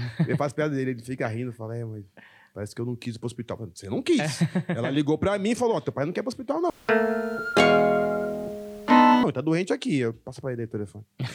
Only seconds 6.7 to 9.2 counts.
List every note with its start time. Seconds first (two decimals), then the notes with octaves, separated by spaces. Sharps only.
6.89 A3 A#3 F6
7.57 E2 B2 G#3 F5 C#6
8.88 B3 D4 D#4 A5 C6 E6